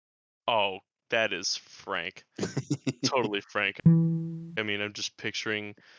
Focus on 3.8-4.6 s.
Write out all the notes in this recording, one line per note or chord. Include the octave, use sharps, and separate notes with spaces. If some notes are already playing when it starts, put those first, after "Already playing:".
E3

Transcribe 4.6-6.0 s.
I mean, I'm just picturing